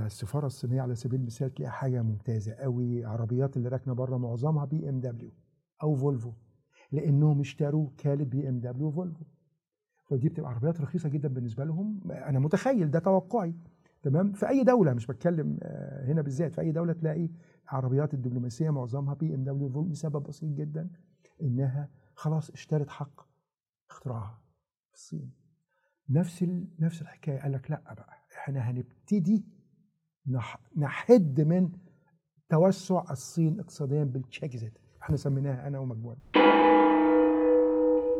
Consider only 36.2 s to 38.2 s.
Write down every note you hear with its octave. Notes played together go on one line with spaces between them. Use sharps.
D#4 A#4 B4 G#5 B5